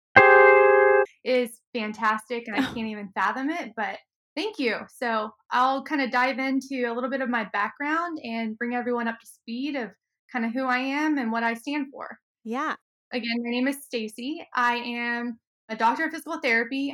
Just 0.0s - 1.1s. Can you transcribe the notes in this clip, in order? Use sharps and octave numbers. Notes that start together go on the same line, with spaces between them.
G4 G#4 C5 G5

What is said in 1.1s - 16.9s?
is fantastic, and I can't even fathom it, but thank you. So, I'll kind of dive into a little bit of my background and bring everyone up to speed of kind of who I am and what I stand for. Yeah. Again, my name is Stacie. I am a doctor of physical therapy.